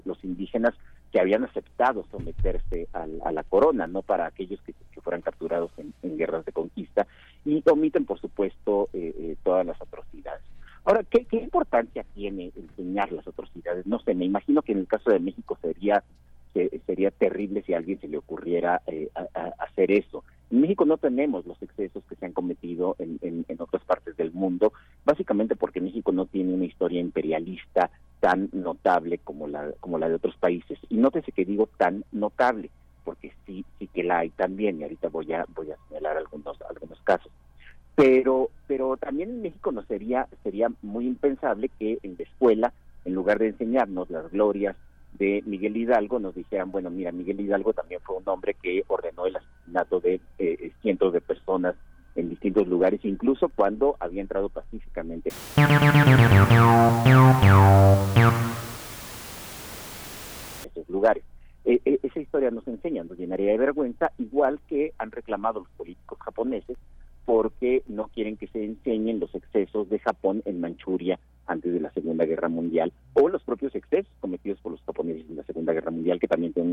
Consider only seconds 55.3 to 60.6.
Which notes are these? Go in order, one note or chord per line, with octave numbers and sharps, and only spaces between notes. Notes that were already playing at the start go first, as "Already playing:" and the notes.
D3
D3
D3
D3
C3
A#2
G2
A#2
C3
G2
A#2